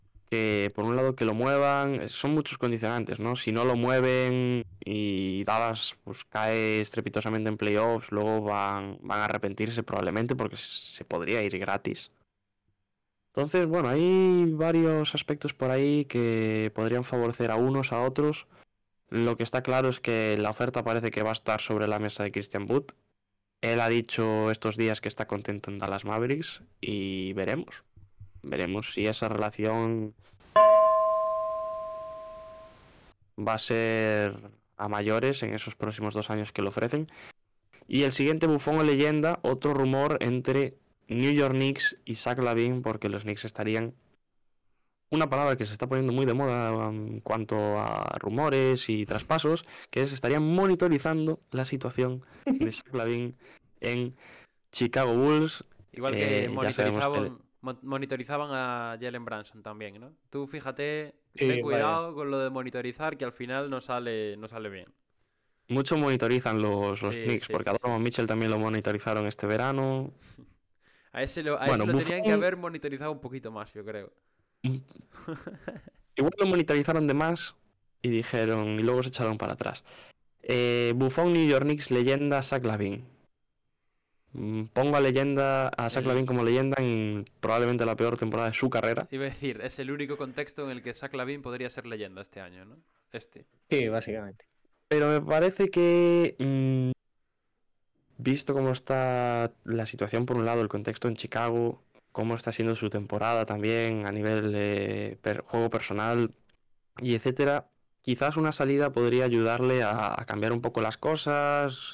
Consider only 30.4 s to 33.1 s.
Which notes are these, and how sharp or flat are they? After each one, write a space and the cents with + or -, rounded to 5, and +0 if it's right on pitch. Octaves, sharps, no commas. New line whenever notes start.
E5 -45 C6 +0